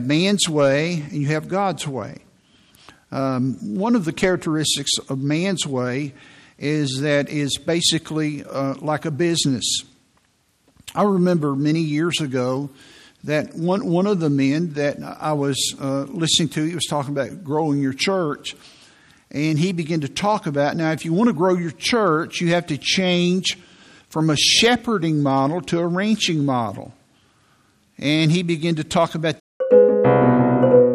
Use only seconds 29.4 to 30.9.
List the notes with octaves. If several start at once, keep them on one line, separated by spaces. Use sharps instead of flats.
C5
G#3 B4
G#3
C2
B2
C2
B2
C5
B4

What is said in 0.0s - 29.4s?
man's way and you have God's way. Um, one of the characteristics of man's way is that is basically uh, like a business. I remember many years ago that one one of the men that I was uh, listening to, he was talking about growing your church, and he began to talk about now if you want to grow your church, you have to change from a shepherding model to a ranching model. And he began to talk about